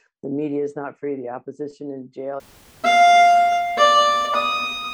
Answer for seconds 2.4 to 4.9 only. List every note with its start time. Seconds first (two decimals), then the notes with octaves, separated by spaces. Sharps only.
2.84 F5
3.77 D5
4.35 D#6